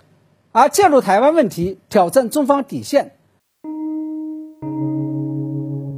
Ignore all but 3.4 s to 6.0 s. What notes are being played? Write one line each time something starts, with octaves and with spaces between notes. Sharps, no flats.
D#4
C#3 D#4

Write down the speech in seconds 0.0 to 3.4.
而介入台湾问题、挑战中方底线，